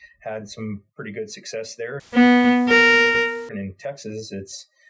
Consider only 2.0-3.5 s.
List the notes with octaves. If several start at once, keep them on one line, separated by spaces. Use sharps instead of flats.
B3
A#4